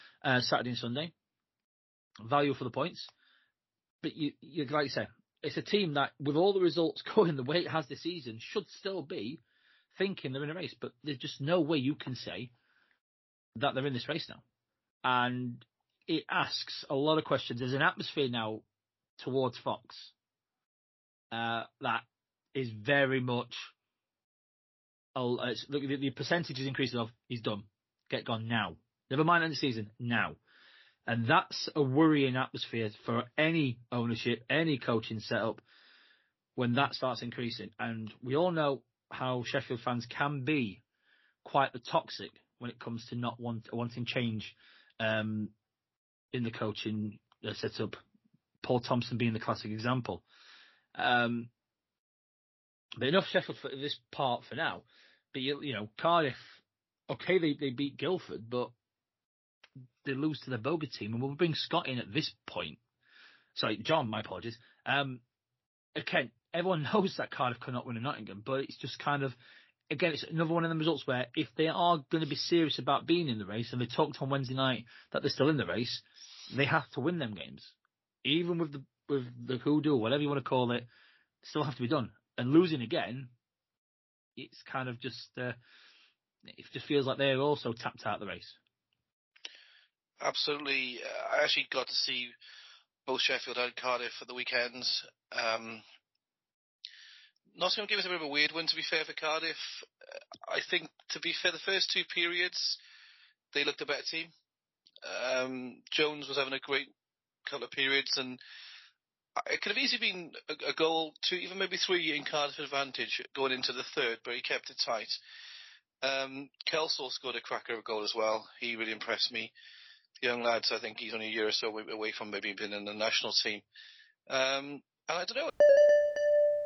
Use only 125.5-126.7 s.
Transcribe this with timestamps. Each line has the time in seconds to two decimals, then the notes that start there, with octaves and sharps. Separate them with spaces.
125.60 D5
125.69 C#5
125.77 D5
125.89 D5
126.16 D5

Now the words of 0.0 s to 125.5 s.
uh, Saturday and Sunday. Value for the points, but you, you like you say, it's a team that, with all the results going the way it has this season, should still be thinking they're in a race. But there's just no way you can say that they're in this race now. And it asks a lot of questions. There's an atmosphere now towards Fox uh, that is very much. Oh, look, the, the percentage is increasing of he's done. Get gone now. Never mind end the season now. And that's a worrying atmosphere for any ownership, any coaching setup when that starts increasing. And we all know how Sheffield fans can be quite the toxic when it comes to not want, wanting change um, in the coaching uh, setup. Paul Thompson being the classic example. Um, but enough Sheffield for this part for now. But you, you know, Cardiff, okay, they, they beat Guildford, but they lose to the Boga team, and we'll bring Scott in at this point. Sorry, John, my apologies. Um, again, everyone knows that Cardiff cannot win in Nottingham, but it's just kind of, again, it's another one of them results where if they are going to be serious about being in the race, and they talked on Wednesday night that they're still in the race, they have to win them games. Even with the, with the hoodoo, whatever you want to call it, still have to be done. And losing again, it's kind of just, uh, it just feels like they're also tapped out of the race. Absolutely. I actually got to see both Sheffield and Cardiff for the weekends. Um, Nottingham gave us a bit of a weird one, to be fair, for Cardiff. I think, to be fair, the first two periods, they looked a better team. Um, Jones was having a great couple of periods, and it could have easily been a, a goal, two, even maybe three in Cardiff advantage going into the third, but he kept it tight. Um, Kelsall scored a cracker of a goal as well. He really impressed me young lads. I think he's only a year or so away from maybe being in the national team. Um, and I don't know.